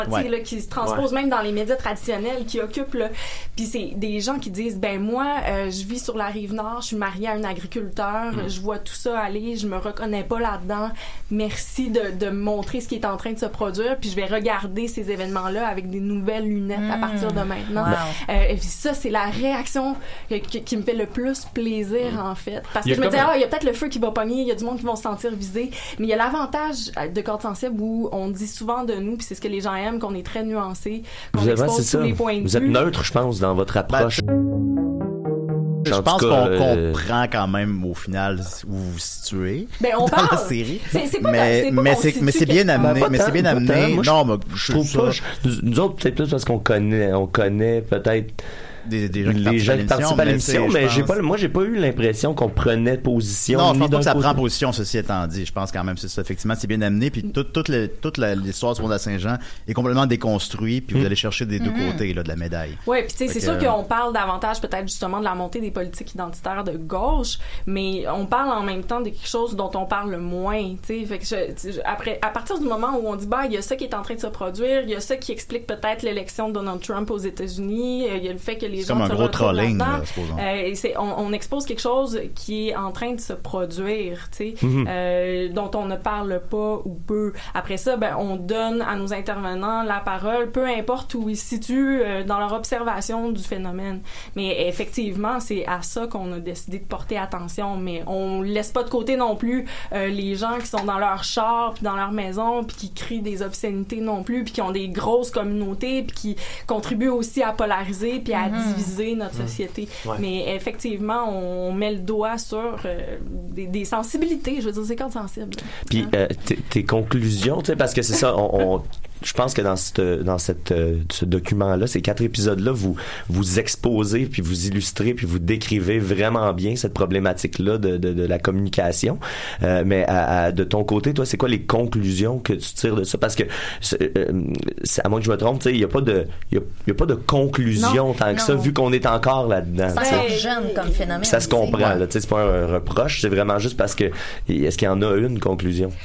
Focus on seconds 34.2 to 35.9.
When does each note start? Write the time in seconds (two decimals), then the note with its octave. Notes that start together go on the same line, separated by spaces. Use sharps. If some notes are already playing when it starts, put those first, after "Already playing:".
Already playing: D#2 G#2
34.28 C#4
34.52 G#2
34.77 E3
35.01 G3
35.25 D#3
35.49 D#3